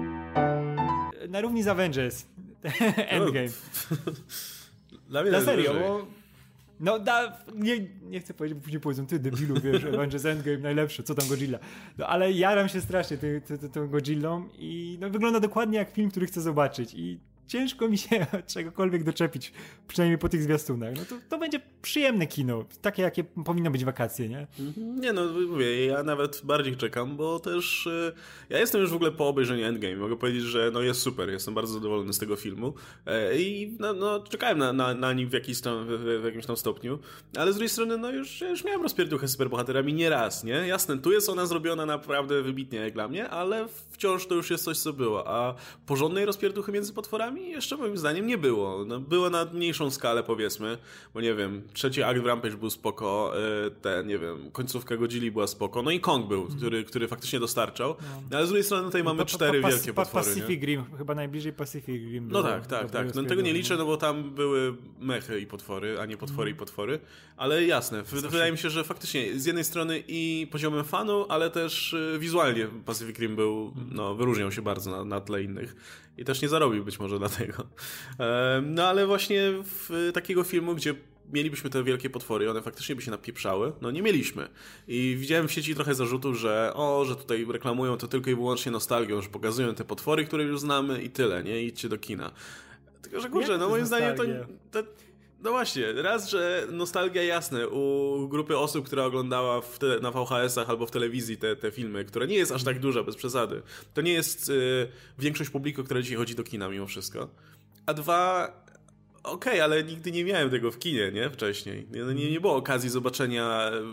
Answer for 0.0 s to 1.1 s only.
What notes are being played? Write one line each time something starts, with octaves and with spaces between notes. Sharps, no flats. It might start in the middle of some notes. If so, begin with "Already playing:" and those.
Already playing: E2
D3 D5 F#5
E2 A5
B5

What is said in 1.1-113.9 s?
na równi z Avengers Endgame. Dla mnie na serio, bo no, da, nie, nie chcę powiedzieć, bo później powiedzą, ty debilu, wiesz, Avengers Endgame najlepsze, co tam Godzilla. No, ale jaram się strasznie tą, tą, tą Godzillą i no, wygląda dokładnie jak film, który chcę zobaczyć i ciężko mi się czegokolwiek doczepić, przynajmniej po tych zwiastunach. No to, to będzie przyjemne kino, takie jakie powinno być wakacje, nie? Mhm. Nie no, mówię, ja nawet bardziej czekam, bo też y, ja jestem już w ogóle po obejrzeniu Endgame. Mogę powiedzieć, że no jest super, jestem bardzo zadowolony z tego filmu e, i no, no czekałem na, na, na nim w, jakiś tam, w, w, jakimś tam stopniu, ale z drugiej strony no już, już miałem rozpierduchę z superbohaterami nie raz, nie? Jasne, tu jest ona zrobiona naprawdę wybitnie jak dla mnie, ale wciąż to już jest coś, co było, a porządnej rozpierduchy między potworami jeszcze moim zdaniem nie było. No, było na mniejszą skalę powiedzmy, bo nie wiem, trzeci akt w Rampage był spoko, e, te, nie wiem, końcówka Godzilli była spoko, no i Kong był, mhm. który, który faktycznie dostarczał, no. ale z drugiej strony tutaj mamy pa, pa, cztery pa, wielkie potwory. Pacific Rim, chyba najbliżej Pacific Rim. No tak, tak, tak. No tego nie liczę, no bo tam były mechy i potwory, a nie potwory i mhm. potwory, ale jasne, wydaje mi się, że faktycznie z jednej strony i poziomem fanu, ale też e, wizualnie Pacific Rim był, no, wyróżniał się bardzo na, na tle innych i też nie zarobił być może dlatego. No ale właśnie w takiego filmu, gdzie mielibyśmy te wielkie potwory, one faktycznie by się napieprzały, no nie mieliśmy. I widziałem w sieci trochę zarzutów, że o, że tutaj reklamują to tylko i wyłącznie nostalgią, że pokazują te potwory, które już znamy i tyle, nie? Idźcie do kina. Tylko, że kurczę, no moim zdaniem to, to no właśnie, raz, że nostalgia jasne u grupy osób, która oglądała te, na VHS-ach albo w telewizji te, te filmy, która nie jest aż tak duża, bez przesady. To nie jest y, większość publiku, która dzisiaj chodzi do kina mimo wszystko. A dwa, Okej, okay, ale nigdy nie miałem tego w kinie, nie? Wcześniej. Nie, no nie, było okazji zobaczenia